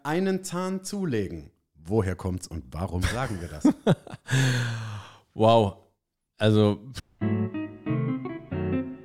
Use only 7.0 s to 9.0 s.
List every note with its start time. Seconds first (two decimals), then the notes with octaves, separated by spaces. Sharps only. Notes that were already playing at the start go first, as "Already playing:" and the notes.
7.21 G#2 F#3 A3 E4
7.54 D#4
7.86 C3 D#3 A3 D#4
8.08 C4
8.25 F#4
8.29 E4
8.51 F#2 D#3 F#3 A3 C#4
8.72 C4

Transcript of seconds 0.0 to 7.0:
Einen Zahn zulegen. Woher kommt's und warum sagen wir das? wow. Also,